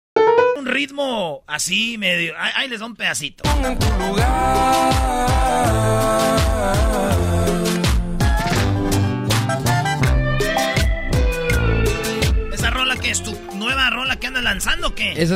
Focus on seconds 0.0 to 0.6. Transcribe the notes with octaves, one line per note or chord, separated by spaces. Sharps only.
A4
A#4
B4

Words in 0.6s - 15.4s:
un ritmo así medio. Ahí, ahí les da un pedacito. en tu lugar. Esa rola que es. tu nueva rola que andas lanzando o qué? Esa